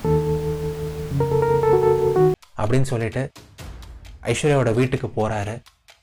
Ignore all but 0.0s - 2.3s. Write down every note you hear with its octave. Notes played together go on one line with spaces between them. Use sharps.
D#2 D#3 A4
F2 C#3
A#4
A4
A#4
A4
F#4
A4
D#3 F#4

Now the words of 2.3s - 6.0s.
அப்படின்னு சொல்லிட்டு ஐஸ்வர்யாவோட வீட்டுக்கு போகிறாரு